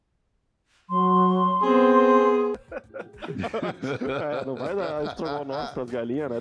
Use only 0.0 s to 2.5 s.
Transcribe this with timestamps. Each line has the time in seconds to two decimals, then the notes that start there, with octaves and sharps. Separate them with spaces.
0.89 F#3 C6
1.62 B3 C4 G#4